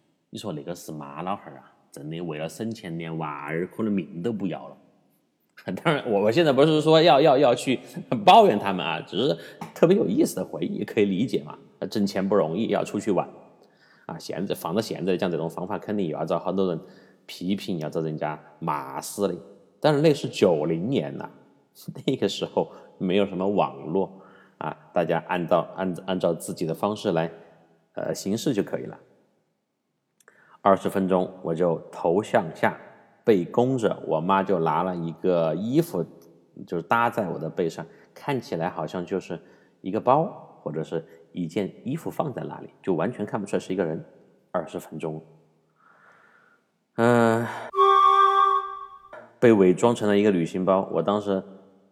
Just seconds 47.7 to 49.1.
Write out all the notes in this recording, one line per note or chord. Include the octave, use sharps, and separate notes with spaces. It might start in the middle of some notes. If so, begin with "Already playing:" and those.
G4 C#6 D6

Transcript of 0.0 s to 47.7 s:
你说那个是妈老汉儿啊，真的为了省钱，连娃儿可能命都不要了。当然，我我现在不是说要要要去抱怨他们啊，只是特别有意思的回忆，可以理解嘛。挣钱不容易，要出去玩啊。现在放到现在讲这种方法，肯定又要遭好多人批评，要遭人家骂死的。但是那是九零年呐，那个时候没有什么网络啊，大家按照按按照自己的方式来呃行事就可以了。二十分钟，我就头向下。背弓着，我妈就拿了一个衣服，就是搭在我的背上，看起来好像就是一个包或者是一件衣服放在那里，就完全看不出来是一个人。二十分钟，嗯，